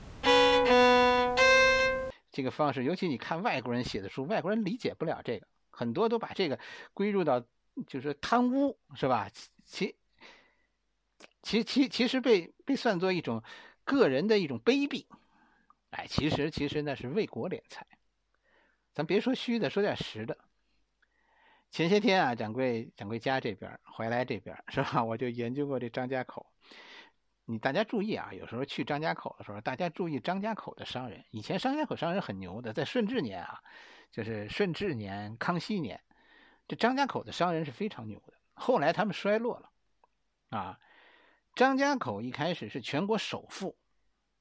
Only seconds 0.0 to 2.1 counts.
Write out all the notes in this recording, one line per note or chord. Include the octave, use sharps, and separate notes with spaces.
C#4 B4
B3
C5